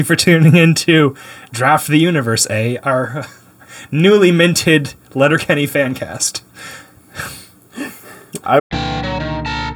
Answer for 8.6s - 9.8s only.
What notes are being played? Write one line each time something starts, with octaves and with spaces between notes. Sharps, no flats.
C2 A#2 D3 E3 G5
F#3
D#3
A#4 A5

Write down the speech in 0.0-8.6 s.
for tuning in to Draft the Universe A, our newly minted Letterkenny fan cast. I